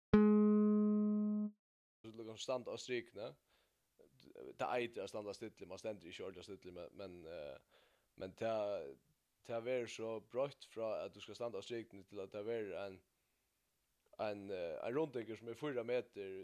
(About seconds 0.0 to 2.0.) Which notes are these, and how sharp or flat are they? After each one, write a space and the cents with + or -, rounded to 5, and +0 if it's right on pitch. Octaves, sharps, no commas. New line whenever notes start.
G#3 +20